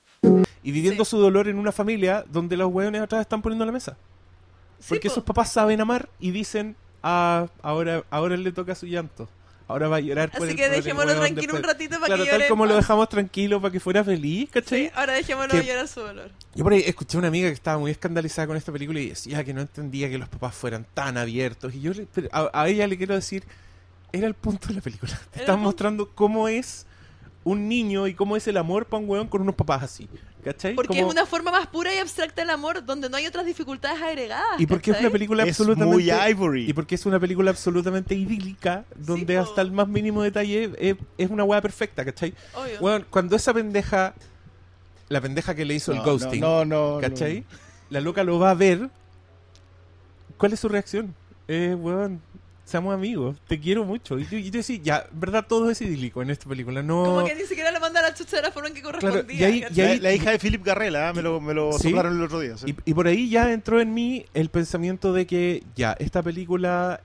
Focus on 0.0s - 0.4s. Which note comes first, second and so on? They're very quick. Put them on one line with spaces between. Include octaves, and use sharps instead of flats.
F#3 A#4 G#4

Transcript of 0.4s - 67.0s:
Y viviendo Sí. su dolor en una familia donde los weones atrás están poniendo la mesa. Sí, Porque po. esos papás saben amar y dicen, ah, ahora, ahora le toca su llanto. Ahora va a llorar por Así el- que dejémoslo tranquilo un después". ratito para Claro, que tal llore. como en lo dejamos tranquilo para que fuera feliz, ¿cachai? Sí, ahora dejémoslo Que- llorar su dolor. Yo por ahí escuché a una amiga que estaba muy escandalizada con esta película y decía que no entendía que los papás fueran tan abiertos. Y yo le- a, a ella le quiero decir, era el punto de la película. Te están mostrando cómo es un niño y cómo es el amor para un weón con unos papás así. ¿Cachai? Porque Como- es una forma más pura y abstracta del amor donde no hay otras dificultades agregadas. Y porque es una película Es absolutamente... muy Ivory. Y porque es una película absolutamente idílica, donde hasta el más mínimo detalle es, es una weá perfecta, ¿cachai? Obvio. Weón, cuando esa pendeja, la pendeja que le hizo No, el ghosting, No, no, no. ¿Cachai? La loca lo va a ver. ¿Cuál es su reacción? Eh, weón, seamos amigos, te quiero mucho. Y yo, y yo decía, ya, verdad todo es idílico en esta película. No. Como que ni siquiera le manda la chucha de la forma en que correspondía. y ahí- ¿cachai? y ahí- La, la hija de Philip Garrela, ¿eh? me lo, me lo Sí. soplaron el otro día. sí. Y, y por ahí ya entró en mí el pensamiento de que, ya, esta película